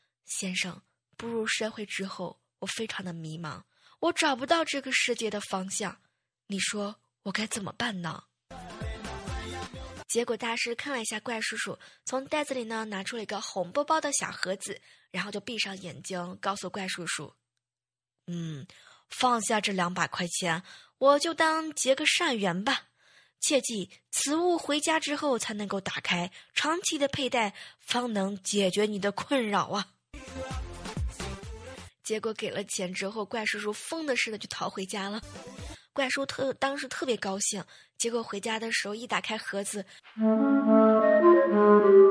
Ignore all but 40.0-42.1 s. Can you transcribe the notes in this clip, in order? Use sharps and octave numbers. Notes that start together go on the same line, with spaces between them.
A3
C#4
A3
D#5
F4
C#5
G#3
G4